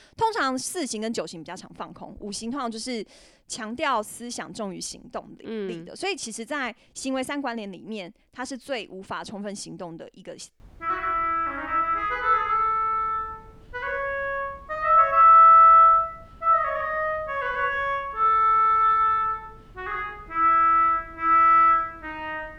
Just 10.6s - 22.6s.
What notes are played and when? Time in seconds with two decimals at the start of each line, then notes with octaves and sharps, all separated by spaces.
10.81 E4
10.90 F#4
10.99 E4
11.47 C#4
11.57 D#4
11.67 E4
11.82 E4
11.96 G#4
12.11 B4
12.22 A4
12.34 G#4
12.46 A4
13.74 B4
13.83 C#5
14.70 D#5
14.84 E5
14.98 C#5
15.13 E5
16.42 E5
16.54 D#5
16.65 C#5
16.76 D#5
17.28 C#5
17.42 B4
17.56 C#5
18.15 A4
19.77 F#4
19.87 G#4
20.30 E4
21.17 E4
22.03 D#4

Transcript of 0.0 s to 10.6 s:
通常四行跟九行比较常放空，五行通常就是强调思想重于行动力的。所以其实，在行为三关联里面，它是最无法充分行动的一个